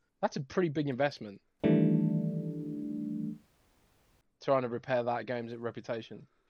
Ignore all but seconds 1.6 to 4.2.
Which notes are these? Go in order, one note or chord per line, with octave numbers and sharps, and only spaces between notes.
D#3 E3 G3 A3 D4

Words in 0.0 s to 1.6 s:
That's a pretty big investment